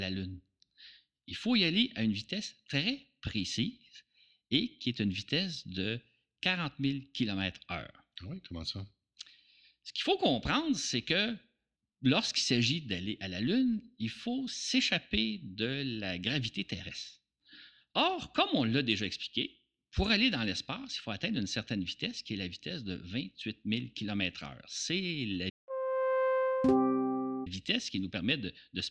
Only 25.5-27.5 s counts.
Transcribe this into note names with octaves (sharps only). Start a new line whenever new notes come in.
C5
C4 G4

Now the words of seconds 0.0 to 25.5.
la Lune. Il faut y aller à une vitesse très précise et qui est une vitesse de 40 000 km/h. Oui, comment ça? Ce qu'il faut comprendre, c'est que lorsqu'il s'agit d'aller à la Lune, il faut s'échapper de la gravité terrestre. Or, comme on l'a déjà expliqué, pour aller dans l'espace, il faut atteindre une certaine vitesse qui est la vitesse de 28 000 km/h. C'est la